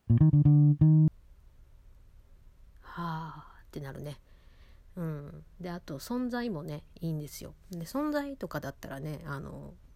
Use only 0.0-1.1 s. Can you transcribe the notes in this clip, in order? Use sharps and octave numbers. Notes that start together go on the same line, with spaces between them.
A#2
D#3
D3
D3
D#3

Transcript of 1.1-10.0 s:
はあってなるね。うん。で、あと存在もね、いいんですよ。で、存在とかだったらね、あの、